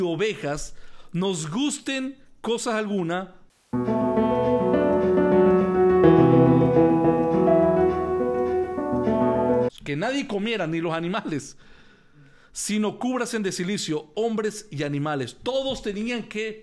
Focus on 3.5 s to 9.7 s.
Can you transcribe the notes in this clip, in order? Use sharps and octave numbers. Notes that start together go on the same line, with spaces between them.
B2
A3
B2
A3
B3
B3
F#3
D4
F#3
F#3
D4
F#3
F#3
F#3
F#4
F#4
E3
C3
B3
B3
B3
E3
B3
E3
B3
F#3
E4
E4
F#4
F#4
F#4
B3
F#4
F#4
F#4
D4
B2
A3
B2
B2
B3